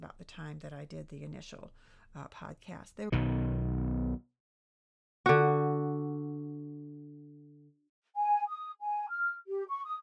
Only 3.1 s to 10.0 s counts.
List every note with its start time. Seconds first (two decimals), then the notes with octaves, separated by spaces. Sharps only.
3.12 B1 B2 D#3
5.26 D3 F#4
8.15 G#5
8.48 D#6
8.80 G#5
9.08 F6
9.48 G4
9.68 C#6
9.84 D#6